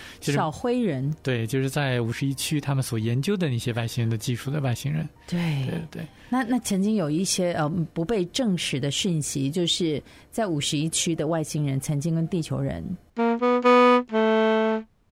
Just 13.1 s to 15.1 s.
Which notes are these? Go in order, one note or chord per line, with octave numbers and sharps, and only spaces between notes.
A#3
B3
B3
A3